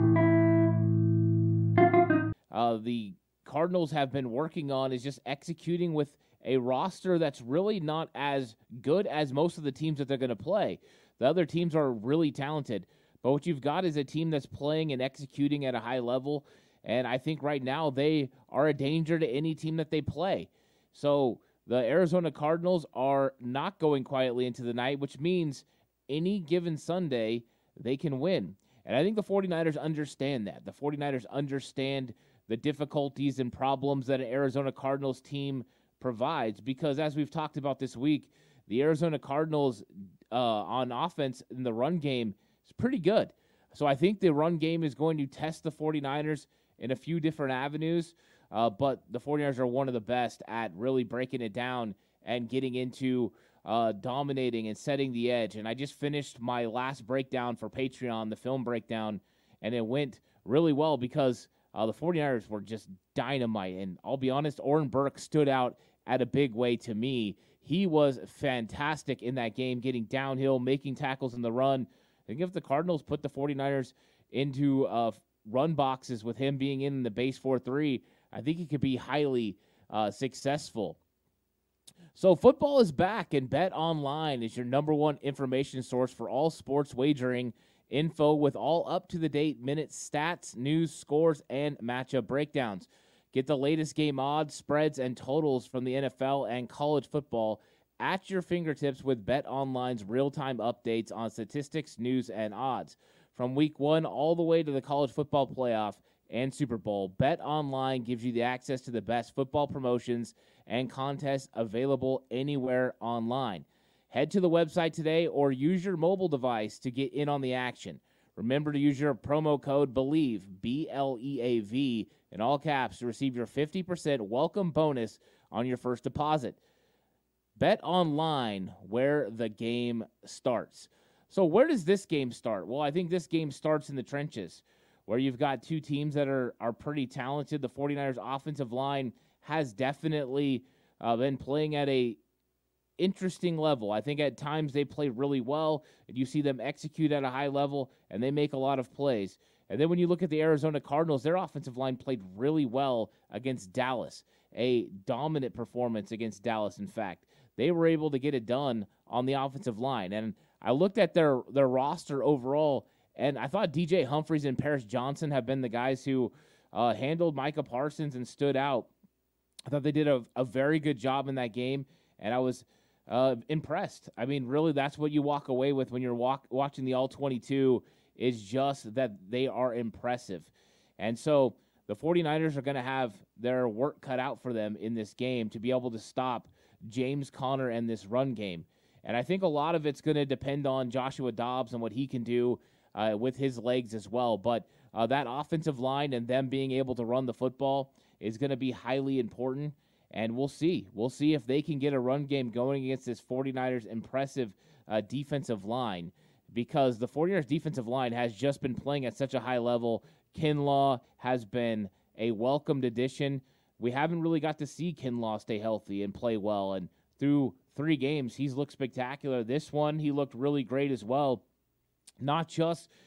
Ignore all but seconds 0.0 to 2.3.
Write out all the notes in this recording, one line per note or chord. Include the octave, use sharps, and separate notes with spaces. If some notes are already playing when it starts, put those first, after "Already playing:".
Already playing: A2 E3
E4
F4
F4
D#4